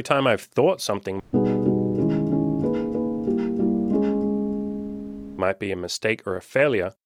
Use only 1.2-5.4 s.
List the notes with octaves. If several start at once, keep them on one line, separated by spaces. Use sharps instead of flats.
B2 G3 B3 D#4 G#4
B2 G3 B3 D#4 G#4
D#3 G#3 C#4 E4 G#4
D#3 G#3 C#4 E4 G#4
A#3 D#4 G#4 B4
A#3 D#4 G#4 B4
G3 A#3 E4 G4
G3 A#3 E4 G4
G#3 C#4 G#4
G#3